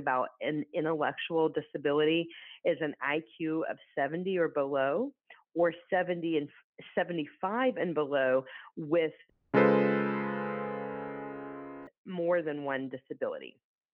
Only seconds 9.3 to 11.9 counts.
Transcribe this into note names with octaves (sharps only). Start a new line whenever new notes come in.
C#3 G#3 F4 A4 B4 C5